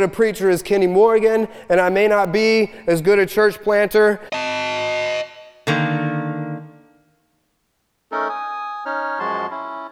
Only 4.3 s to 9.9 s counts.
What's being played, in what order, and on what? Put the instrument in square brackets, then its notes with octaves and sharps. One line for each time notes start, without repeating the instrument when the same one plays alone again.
[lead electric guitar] D#5 A5
[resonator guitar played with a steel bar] D3 D#3 A#3
[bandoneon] A3 C#4 D#4 A4 A#4
G#5 D#6
C#4 D#4 C#5 F6
F#2 F3 G#3 F#4 A5 C6
C#4 E4